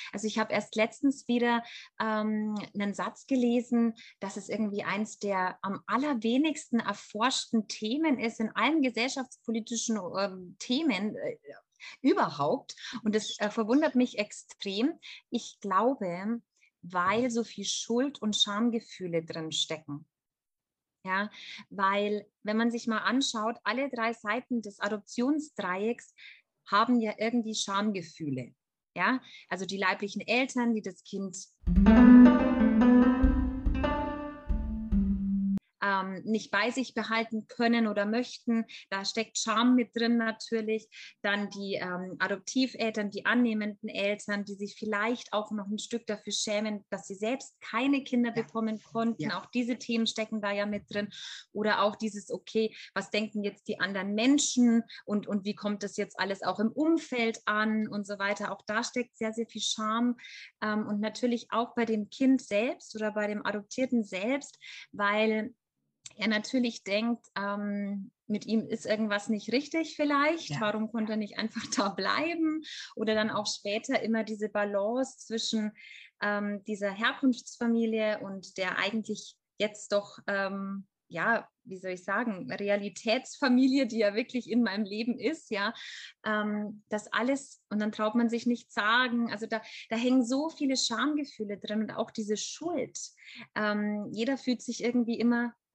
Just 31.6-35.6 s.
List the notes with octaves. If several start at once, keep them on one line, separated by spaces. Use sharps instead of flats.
F3
G3
A3
B3
D4
C4
A3
B3
C4
D4
D4
C4
D4
A3
G3